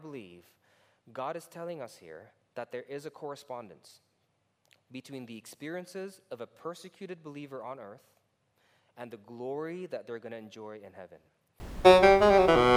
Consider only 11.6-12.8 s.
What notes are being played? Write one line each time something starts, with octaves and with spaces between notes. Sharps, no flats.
F#3
G3
G#3
G3
F#3
E3
B2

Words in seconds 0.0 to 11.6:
believe God is telling us here that there is a correspondence between the experiences of a persecuted believer on earth and the glory that they're going to enjoy in heaven.